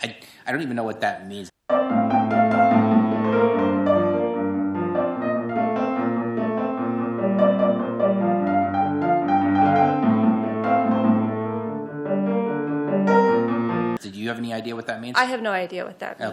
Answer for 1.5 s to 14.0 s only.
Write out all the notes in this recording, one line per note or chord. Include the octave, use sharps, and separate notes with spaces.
C4 D5
A2 F5
A2 G5
A3 F5
C4 F5
A2
A2
A3
C5
A#3 A#4
G2
C5
G2
D5
F3
A#3
G2
G2
F3
C4 D5
A#2
D#5
A#2
F5
A3
C4
A#2
A#2
A3
C4
A#2
A#2
G3
C4 D5
A#2 D5
A#2 C5
G3 D5
F3 F5
G2
F5
G2
G5
D3
F3 F5
G2
G5
G2
G5
D3 F5
G5
C4
A2
A2
A3
C4 F5
A2
C5
A2
A4
A3
A#3
D3
D3
G3
A#3
D3
D3
G3
C4 A#4
A#2
A#2
F3